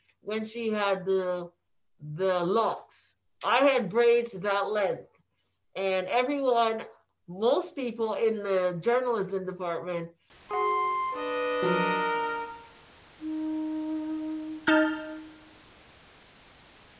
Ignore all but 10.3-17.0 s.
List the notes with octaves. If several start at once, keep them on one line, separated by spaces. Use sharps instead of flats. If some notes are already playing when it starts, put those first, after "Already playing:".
F#4 G#4 C6
D4 B4 D#5
F3 F#3 A#4
D#4
D#4 A5 F6 G6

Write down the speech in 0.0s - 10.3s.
when she had the the locks, I had braids that length, and everyone, most people in the journalism department